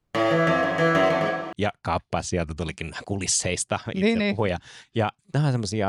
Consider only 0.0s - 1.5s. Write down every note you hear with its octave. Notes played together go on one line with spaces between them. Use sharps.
A2
E3
F2
F#2
E3
F#2
F2
G#2